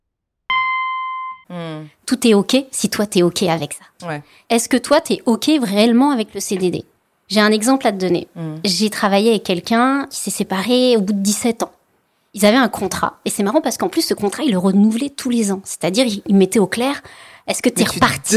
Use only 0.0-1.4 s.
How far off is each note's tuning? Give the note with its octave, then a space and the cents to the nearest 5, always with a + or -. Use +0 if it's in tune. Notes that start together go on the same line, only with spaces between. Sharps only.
C6 -15